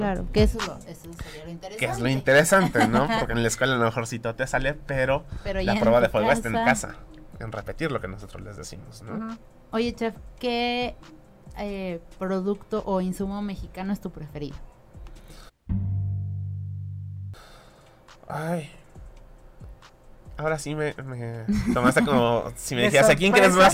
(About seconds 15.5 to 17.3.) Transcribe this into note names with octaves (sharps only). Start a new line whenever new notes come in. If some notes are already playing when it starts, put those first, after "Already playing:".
G2 D3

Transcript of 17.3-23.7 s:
Ay. Ahora sí me, me tomaste como si me De decías, ¿a quién quieres más?